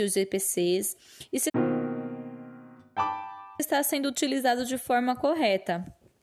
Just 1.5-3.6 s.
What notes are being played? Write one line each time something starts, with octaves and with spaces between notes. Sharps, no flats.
B2 D#3 A#3 C4 F4 A#4
G5 A5 B5 D6